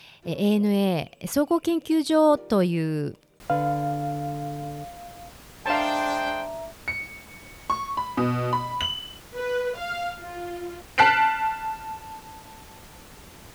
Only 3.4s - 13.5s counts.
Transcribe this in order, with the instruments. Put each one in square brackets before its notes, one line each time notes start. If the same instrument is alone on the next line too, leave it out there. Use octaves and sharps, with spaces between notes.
[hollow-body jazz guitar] D3 B4 [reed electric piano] F5
[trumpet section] G#3 C5 G5 [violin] D4 [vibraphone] E5 A#5 [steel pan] F5 A5
[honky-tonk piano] C#7
C#6
B5
B2
B5
F#7
[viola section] B4
F5
F4
[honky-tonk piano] A5 F6 F#6 B6 C7 D7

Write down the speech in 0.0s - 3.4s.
ANA 総合研究所という